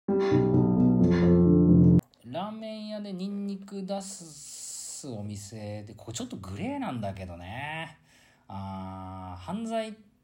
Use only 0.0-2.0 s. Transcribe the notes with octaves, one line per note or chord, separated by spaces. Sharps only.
G3
B1
B1
B2
F2
F2
D3
F1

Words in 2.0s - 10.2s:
ラーメン屋でニンニク出すお店でここちょっとグレーなんだけどね。あ犯罪っ